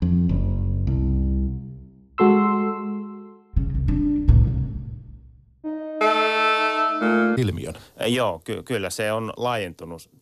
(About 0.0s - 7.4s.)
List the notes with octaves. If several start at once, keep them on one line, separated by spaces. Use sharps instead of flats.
F2
F#1
C2
G#3 F#4 A4 C6 E6
C#3
C2
D4
C#2 A2
C2 D3
D#4
A3
A#2 A3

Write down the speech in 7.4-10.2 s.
ilmiön. Äh, joo, ky- kyllä se on laajentunut.